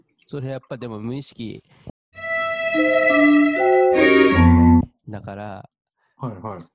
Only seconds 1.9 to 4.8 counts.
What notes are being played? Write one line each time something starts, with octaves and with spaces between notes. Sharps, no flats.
E5
D#4 C5
D4
F#4 C5 G5
C#4 D#4 F#4 G4 A#4 C#5
F2 B3 A5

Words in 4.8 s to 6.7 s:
だから、はいはい。